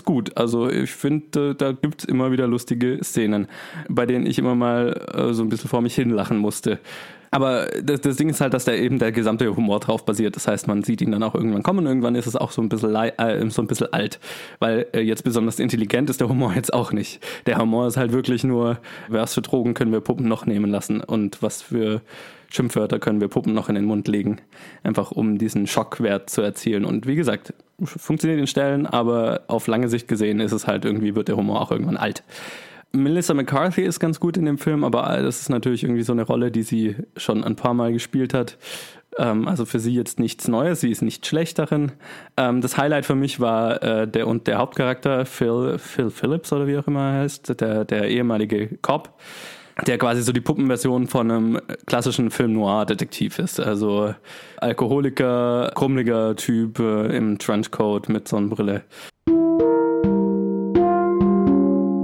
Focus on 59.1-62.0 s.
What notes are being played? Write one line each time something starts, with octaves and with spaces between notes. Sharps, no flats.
E4
A#4
G3
F4
G3
C#4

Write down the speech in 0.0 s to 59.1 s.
gut. Also ich finde, da gibt es immer wieder lustige Szenen, bei denen ich immer mal äh, so ein bisschen vor mich hinlachen musste. Aber das, das, Ding ist halt, dass da eben der gesamte Humor drauf basiert. Das heißt, man sieht ihn dann auch irgendwann kommen irgendwann ist es auch so ein bisschen, äh, so ein bisschen alt. Weil äh, jetzt besonders intelligent ist der Humor jetzt auch nicht. Der Humor ist halt wirklich nur, was für Drogen können wir Puppen noch nehmen lassen und was für Schimpfwörter können wir Puppen noch in den Mund legen. Einfach um diesen Schockwert zu erzielen. Und wie gesagt, funktioniert in Stellen, aber auf lange Sicht gesehen ist es halt irgendwie, wird der Humor auch irgendwann alt. Melissa McCarthy ist ganz gut in dem Film, aber das ist natürlich irgendwie so eine Rolle, die sie schon ein paar Mal gespielt hat. Ähm, also für sie jetzt nichts Neues, sie ist nicht schlecht darin. Ähm, das Highlight für mich war äh, der und der Hauptcharakter Phil, Phil Phillips oder wie auch immer er heißt, der, der ehemalige Cop der quasi so die Puppenversion von einem klassischen Film Noir-Detektiv ist. Also Alkoholiker, krummeliger Typ äh, im Trenchcoat mit Sonnenbrille,